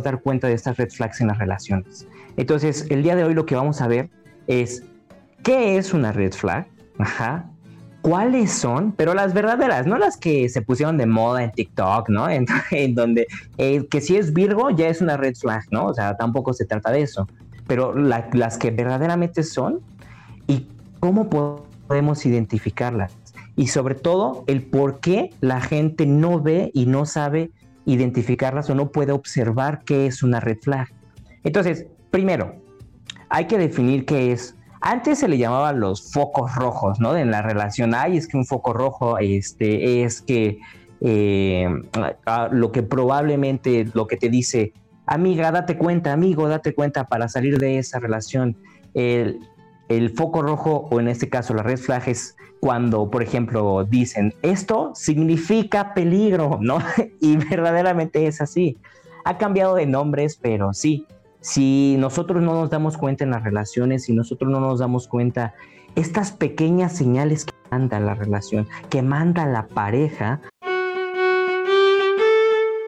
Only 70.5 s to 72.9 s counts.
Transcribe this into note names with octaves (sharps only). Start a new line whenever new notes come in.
F#4
F#4
G4
A4